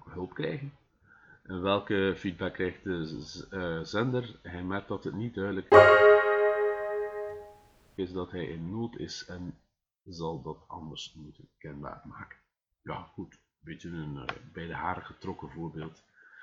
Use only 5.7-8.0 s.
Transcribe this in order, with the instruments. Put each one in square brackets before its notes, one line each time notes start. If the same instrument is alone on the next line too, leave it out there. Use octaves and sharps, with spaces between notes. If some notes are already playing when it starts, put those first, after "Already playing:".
[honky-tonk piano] G#4 C5 D#5 C#6 F6